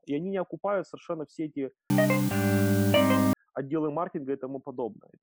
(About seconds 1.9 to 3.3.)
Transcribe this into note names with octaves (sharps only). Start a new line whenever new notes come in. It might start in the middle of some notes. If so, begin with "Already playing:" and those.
Already playing: C3 G3 D4
D#5
C5
G#2 G3 D4
G#2 G3 C4 D#4 D5
C5